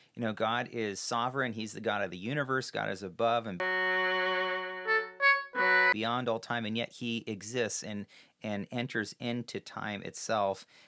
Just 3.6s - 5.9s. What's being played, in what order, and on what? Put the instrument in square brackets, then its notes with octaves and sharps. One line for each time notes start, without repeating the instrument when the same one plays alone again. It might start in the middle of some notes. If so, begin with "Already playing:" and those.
Already playing: [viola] F#3
[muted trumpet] A4
C#5
[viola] F#3 [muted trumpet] B4